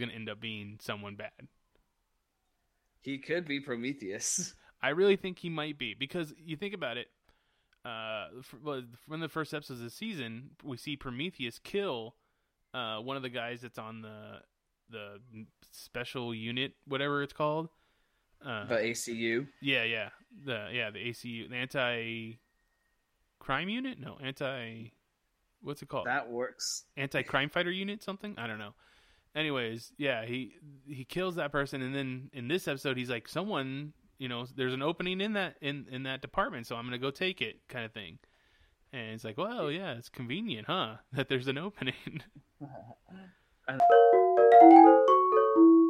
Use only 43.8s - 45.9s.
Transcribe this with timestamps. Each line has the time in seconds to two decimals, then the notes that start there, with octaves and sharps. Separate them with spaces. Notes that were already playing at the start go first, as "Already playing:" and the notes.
Already playing: F5
43.90 A#4 C#5
44.13 F#4
44.37 A#4 D5
44.52 F5
44.60 E4 F#5
44.71 G5
44.76 G#5
44.84 A4 C5
45.08 F#4 C#6
45.32 A4 C#5
45.56 E4